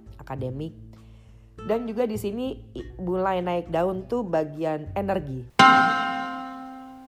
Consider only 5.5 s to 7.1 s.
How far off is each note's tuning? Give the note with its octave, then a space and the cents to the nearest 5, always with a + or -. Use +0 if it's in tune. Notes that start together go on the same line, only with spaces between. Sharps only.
C4 +0 F5 +25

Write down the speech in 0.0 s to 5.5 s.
akademik. Dan juga di sini mulai naik daun tuh bagian energi.